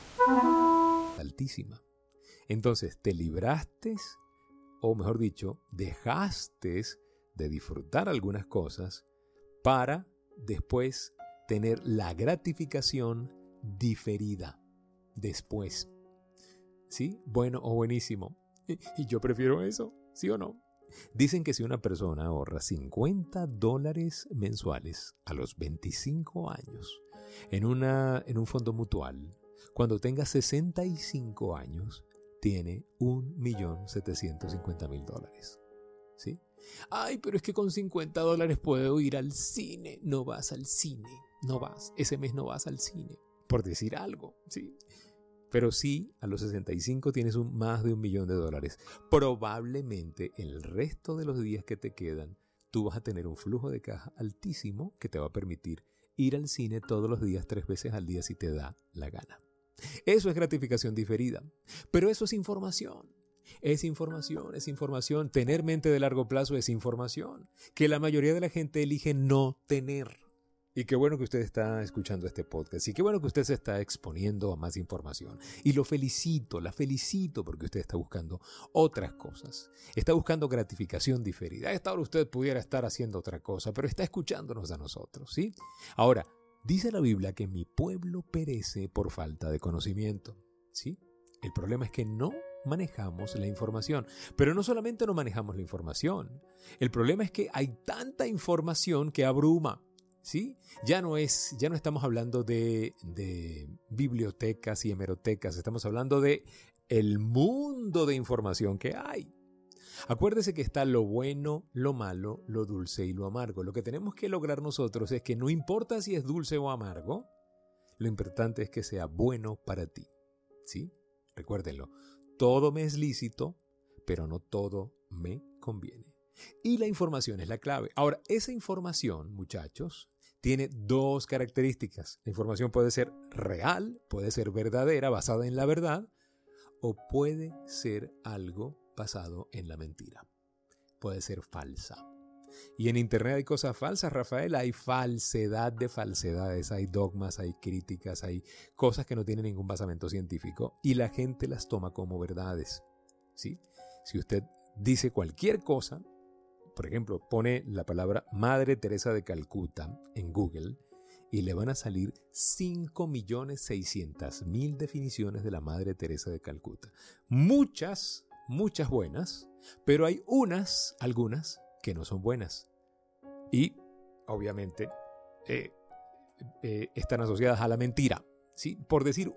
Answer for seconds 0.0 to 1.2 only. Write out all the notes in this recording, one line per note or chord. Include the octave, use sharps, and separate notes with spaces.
B4
C4
B3
E4